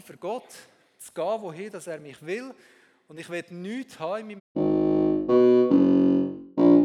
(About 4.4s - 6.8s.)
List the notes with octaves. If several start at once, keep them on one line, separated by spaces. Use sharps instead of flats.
G#1
B2
F#1
A#1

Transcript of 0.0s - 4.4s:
für Gott zu gehen, wohin er mich will. Und ich will nichts haben in